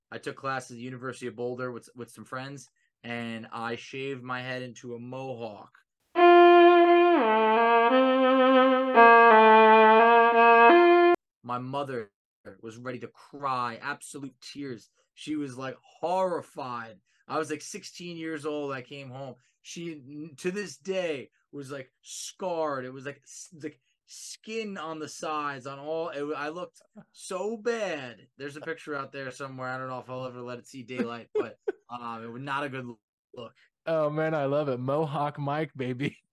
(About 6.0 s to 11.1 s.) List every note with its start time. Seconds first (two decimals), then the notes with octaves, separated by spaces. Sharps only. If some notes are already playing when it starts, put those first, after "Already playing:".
6.17 F4
6.87 F4
7.22 A3
7.57 A#3
7.91 C4
8.95 A#3
9.30 A3
9.99 A#3
10.34 A#3
10.69 F4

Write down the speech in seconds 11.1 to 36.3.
My mother was ready to cry, absolute tears. She was like horrified. I was like 16 years old. I came home. She to this day was like scarred. It was like like skin on the sides on all. It, I looked so bad. There's a picture out there somewhere. I don't know if I'll ever let it see daylight, but um, it was not a good look. Oh man, I love it. Mohawk Mike, baby.